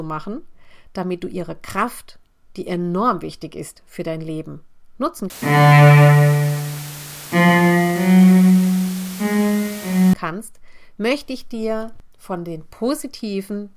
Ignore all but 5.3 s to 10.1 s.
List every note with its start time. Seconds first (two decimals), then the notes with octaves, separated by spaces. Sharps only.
5.44 D3
7.33 F3
7.94 F#3
9.20 G#3
9.83 F#3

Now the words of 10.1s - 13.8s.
kannst, möchte ich dir von den positiven,